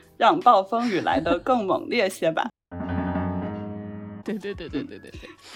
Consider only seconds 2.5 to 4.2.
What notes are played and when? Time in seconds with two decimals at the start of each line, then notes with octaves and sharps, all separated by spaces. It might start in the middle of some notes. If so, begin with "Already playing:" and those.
2.71 F2
2.80 F#2
2.89 F2
2.98 F#2
3.07 F2
3.15 F#2
3.23 F2
3.42 G#2